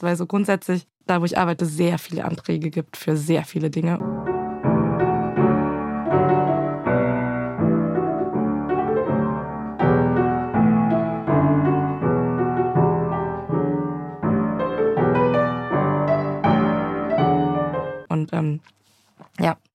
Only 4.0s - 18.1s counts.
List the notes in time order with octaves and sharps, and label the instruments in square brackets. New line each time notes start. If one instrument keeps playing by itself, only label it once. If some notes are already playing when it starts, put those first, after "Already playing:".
Already playing: [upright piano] D2 C3 F#3
F#4
E1 D2 C3 E3
F#4
D2 D3 F#3 F#4
E4
G1 G2 F#3 F#4
F#4
E4
C2 B2 F#3
A1 G2 E3
F#4
E4
F#4
D2 D3 F#3
F#4
G4
A4
C5
D2 C3 F#3
E1 E2 B2 F#3 G4
F#4
B1 A2 E3
E4
G1 F#2 D3 E4
F#4
E2 B2 F#3
F#4
F#4
E1 E2 C3 F#4
G4
E2 D3 F#3
A1 G2 F#3
C5
A4
E2 B2 F#3 G4
B4
D5
G1 G2 F#3
E5
A1 G2 F#3 G5
E5
E2 D3 F#3 F#5
D5
C5